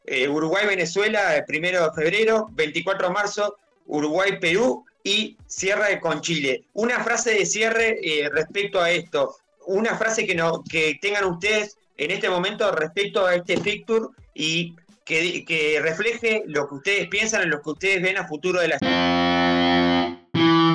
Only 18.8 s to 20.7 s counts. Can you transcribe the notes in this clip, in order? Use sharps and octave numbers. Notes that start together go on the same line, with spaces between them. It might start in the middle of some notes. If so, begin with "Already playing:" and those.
C4 F4
E3